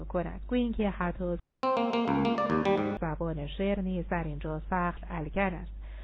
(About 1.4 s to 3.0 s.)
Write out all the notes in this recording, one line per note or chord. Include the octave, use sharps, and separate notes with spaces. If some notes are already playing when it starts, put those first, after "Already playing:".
C4
A#3
A#3
C#2
A#3
D5
D#2
G3
G#2